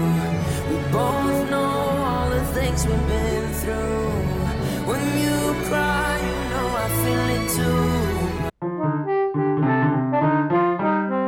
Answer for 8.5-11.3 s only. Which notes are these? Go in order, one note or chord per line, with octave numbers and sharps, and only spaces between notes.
F3
D#4
D3
G4
D3 G4
D3
C3 A4
D3
C3
D4
D3 D#4
F3 F4
G3 D#4
C4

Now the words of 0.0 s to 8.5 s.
We both know all the things we've been through. When you cry, you know I feel it too.